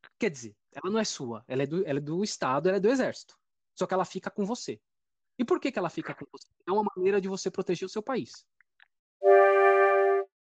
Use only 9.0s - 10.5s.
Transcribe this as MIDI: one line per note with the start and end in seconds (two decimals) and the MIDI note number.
9.23 10.19 67
9.23 10.19 74
9.23 10.19 77